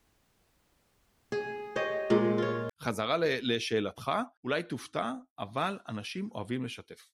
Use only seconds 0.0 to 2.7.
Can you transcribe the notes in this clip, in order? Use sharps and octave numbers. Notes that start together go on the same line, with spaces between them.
G#4
G4 C5 C#5 D#5
A#2 G#3
F4 C#5